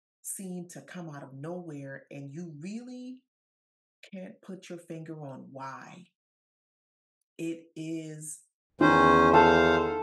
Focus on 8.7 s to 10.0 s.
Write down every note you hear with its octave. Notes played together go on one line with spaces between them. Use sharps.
E2 D#3 C#4 C5
A4 C5 F5